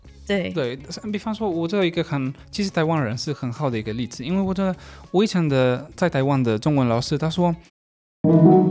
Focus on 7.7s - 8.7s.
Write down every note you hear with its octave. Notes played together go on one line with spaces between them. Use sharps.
D#3
E3
F#3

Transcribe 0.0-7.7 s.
对对，比方说，我这有一个很，其实台湾人是很好的一个例子，因为我觉得我以前的在台湾的中文老师，他说，